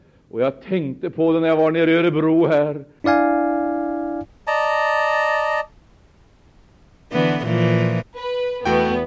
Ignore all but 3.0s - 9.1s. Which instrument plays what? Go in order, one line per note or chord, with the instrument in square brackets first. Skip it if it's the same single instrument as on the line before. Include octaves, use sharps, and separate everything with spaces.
[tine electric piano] D4 E4 D5 F5 G#5
[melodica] D5 D#5 A5 A#5
[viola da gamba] D3 E3 B3
A#2 E3 F3
[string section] B4
[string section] E2 B3 [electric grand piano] A3 F#4 G5